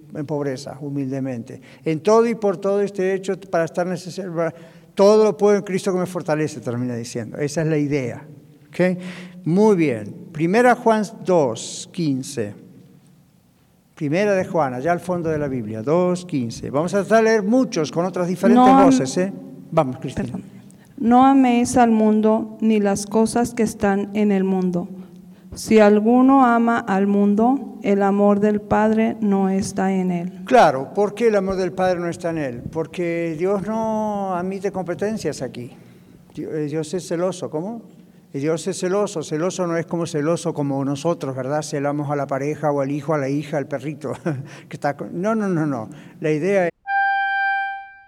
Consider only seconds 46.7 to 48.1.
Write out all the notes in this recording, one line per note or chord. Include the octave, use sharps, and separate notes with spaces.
G5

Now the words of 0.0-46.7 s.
en pobreza, humildemente. En todo y por todo este hecho para estar necesario. Todo lo puedo en Cristo que me fortalece, termina diciendo. Esa es la idea. ¿Okay? Muy bien. Primera Juan 2, 15. Primera de Juan, allá al fondo de la Biblia, 2, 15. Vamos a tratar de leer muchos con otras diferentes voces. ¿eh? Vamos, Cristina. No améis al mundo ni las cosas que están en el mundo. Si alguno ama al mundo, el amor del Padre no está en él. Claro, ¿por qué el amor del Padre no está en él? Porque Dios no admite competencias aquí. Eh, Dios es celoso, ¿cómo? Dios es celoso, celoso no es como celoso como nosotros, ¿verdad? Celamos a la pareja o al hijo, a la hija, al perrito. No, no, no, no. La idea